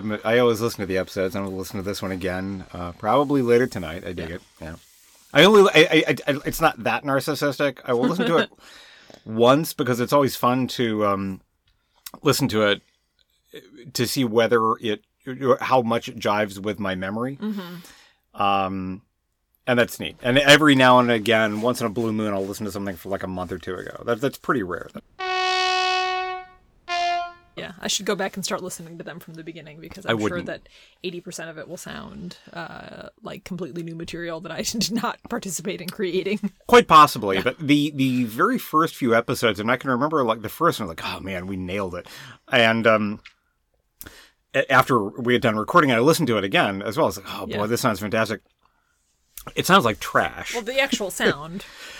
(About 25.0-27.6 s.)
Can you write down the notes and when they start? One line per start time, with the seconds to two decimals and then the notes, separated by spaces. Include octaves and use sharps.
25.21 F#4
26.89 F4